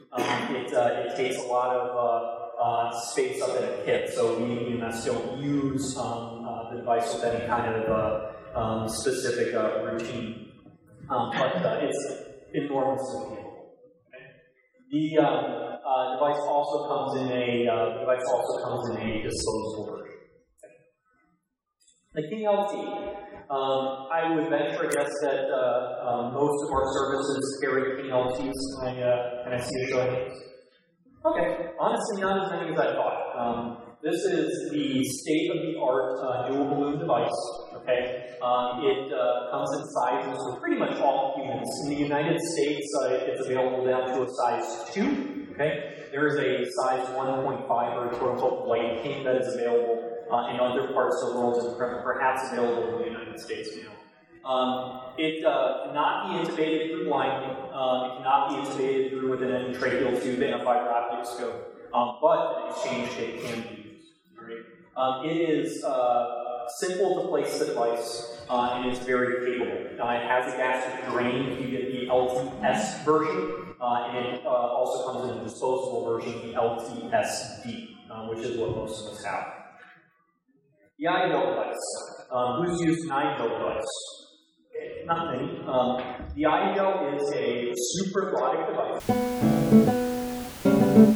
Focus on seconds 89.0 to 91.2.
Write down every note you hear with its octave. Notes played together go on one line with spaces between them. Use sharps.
B3
D2 C#3 E3
A3
B3
D2 C#3 G3 C#4
B3
A3